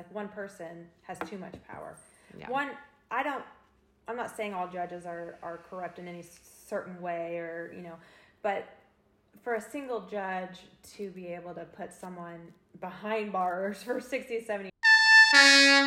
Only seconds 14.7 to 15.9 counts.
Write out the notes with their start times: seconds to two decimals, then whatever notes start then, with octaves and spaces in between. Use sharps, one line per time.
14.84 A5
15.33 C#4